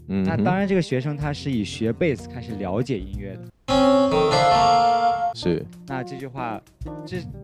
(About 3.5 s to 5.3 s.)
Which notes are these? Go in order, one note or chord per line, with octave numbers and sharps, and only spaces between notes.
C4 C#4
D#3 A4
D4 E4 C5 F5
A3 A#3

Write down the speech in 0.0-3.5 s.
嗯，那当然，这个学生他是以学贝斯开始了解音乐的。